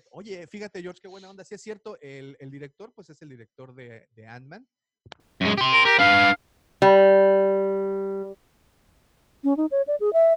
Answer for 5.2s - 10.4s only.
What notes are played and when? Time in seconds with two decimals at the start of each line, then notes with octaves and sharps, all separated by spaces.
5.41 F#2 G#3
5.58 G4 C6
5.73 A#4
5.85 G4 A#4
5.99 D4 B4 F5
6.82 G3
9.44 C#4
9.57 D#4
9.71 C#5
9.87 D5
10.00 G#4
10.13 E5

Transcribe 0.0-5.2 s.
Oye, fíjate, George, qué buena onda. Sí es cierto, el, el director, pues es el director de, de Ant-Man.